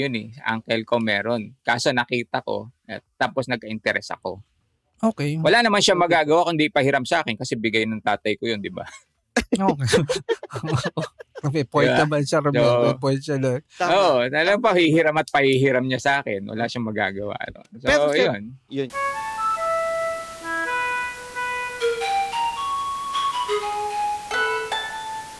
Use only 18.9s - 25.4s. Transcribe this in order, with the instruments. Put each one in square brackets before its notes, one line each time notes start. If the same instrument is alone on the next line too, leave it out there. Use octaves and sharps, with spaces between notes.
[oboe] C#5
A5
E6
E5
E4
B4
B4
[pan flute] A#4
G5
A#5
C#6
C#6
B5
G#4
G#5
G#5
[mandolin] A4 B4
A5